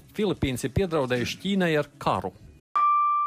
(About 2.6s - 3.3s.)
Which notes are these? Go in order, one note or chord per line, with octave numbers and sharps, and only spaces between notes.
D6